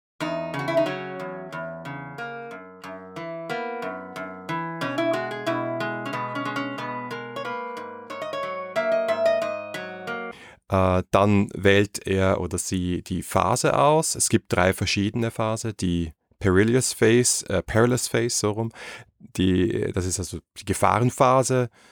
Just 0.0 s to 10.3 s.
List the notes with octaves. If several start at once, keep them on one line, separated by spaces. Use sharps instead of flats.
E2 D#4
C#3
F#4
E4
D#4
F#3 C#4
E2
E2
C#3
A#3
F#2
F#2
E3
A#3 B3
F#2
F#2
E3
B2 C#4
E4
G#3 F#4
G#4
B2 E4
G#3
C#4
B2 B3
C#4
G#3
C#4
B2 B3
G#3 A#4
C#5
A#3 B4
G#2
G#2 C#5
D#5
C#5
F#3
A#3 E5
D#5
G#2 E5
D#5
G#2 D#5
F#3
A#3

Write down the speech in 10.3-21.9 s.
Äh, dann wählt er oder sie die Phase aus. Es gibt drei verschiedene Phasen, die Perilous Phase, äh, Perilous Phase, so rum. Die, das ist also die Gefahrenphase,